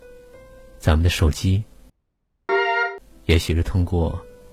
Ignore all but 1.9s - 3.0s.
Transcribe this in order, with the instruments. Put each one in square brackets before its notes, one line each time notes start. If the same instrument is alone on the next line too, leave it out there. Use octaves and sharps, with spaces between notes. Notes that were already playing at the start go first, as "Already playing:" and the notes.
[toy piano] G4 [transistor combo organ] A#4 F5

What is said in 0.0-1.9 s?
咱们的手机，